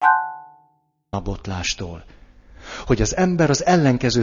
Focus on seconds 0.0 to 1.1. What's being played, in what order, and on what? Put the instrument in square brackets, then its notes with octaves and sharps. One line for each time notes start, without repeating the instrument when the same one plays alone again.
[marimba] F#5 G#5 A5 C6 F#6 G6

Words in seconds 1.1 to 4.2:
a botlástól. Hogy az ember az ellenkező